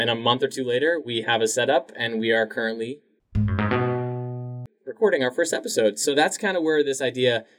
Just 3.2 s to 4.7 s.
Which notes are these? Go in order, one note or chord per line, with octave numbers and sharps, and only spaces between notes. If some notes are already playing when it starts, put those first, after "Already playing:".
G#2
F#2
G#2
B2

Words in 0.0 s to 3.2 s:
And a month or two later, we have a setup, and we are currently